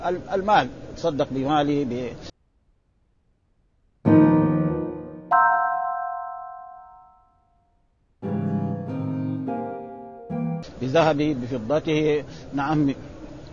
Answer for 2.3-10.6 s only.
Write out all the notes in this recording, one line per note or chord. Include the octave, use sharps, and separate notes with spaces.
D#2 F3 B3 D#4
F5 F#5 A#5 C6 E6 G6
G#2 C#3 E3 G3 C#4
A2 C3 D#3 A#3 C4 D#4
A#3 G4 A#4 C5 F5 G#5
E3 A#3 G5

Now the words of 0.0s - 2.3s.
المال تصدق بماله